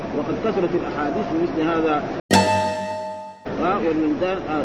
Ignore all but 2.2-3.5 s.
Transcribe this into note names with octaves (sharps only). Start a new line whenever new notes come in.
D#5 E5 A5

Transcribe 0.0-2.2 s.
وقد كثرت الأحاديث مثل هذا